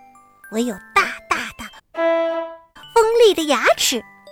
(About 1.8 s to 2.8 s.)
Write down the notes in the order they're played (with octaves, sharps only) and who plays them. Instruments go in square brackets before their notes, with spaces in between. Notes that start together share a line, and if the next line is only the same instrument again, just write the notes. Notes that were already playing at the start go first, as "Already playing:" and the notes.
[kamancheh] E4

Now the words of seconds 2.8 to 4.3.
锋利的牙齿，